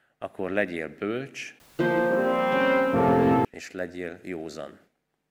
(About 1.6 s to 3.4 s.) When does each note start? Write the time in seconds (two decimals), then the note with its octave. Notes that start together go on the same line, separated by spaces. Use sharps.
1.79 F3 A#3 C5
2.10 G3 C4
2.52 C#4
2.93 F2 A2 C3 A#3 A4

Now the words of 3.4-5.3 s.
és legyél józan.